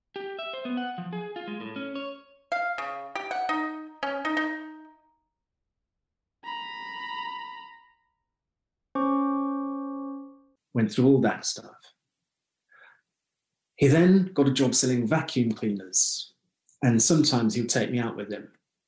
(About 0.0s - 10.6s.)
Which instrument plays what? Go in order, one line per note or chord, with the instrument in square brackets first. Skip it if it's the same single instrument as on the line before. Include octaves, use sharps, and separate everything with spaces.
[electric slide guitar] G4
E5
C5
B3
F#5
F3
G#4
F4
G#3
A2
C#4
C#5
[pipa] F5
C#3
G4
F#5
D#4
C#4
D#4
D#4
[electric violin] A#5 B5
[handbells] C#4 C5 C#6 D6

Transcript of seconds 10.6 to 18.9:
went through all that stuff. He then got a job selling vacuum cleaners, and sometimes he would take me out with him.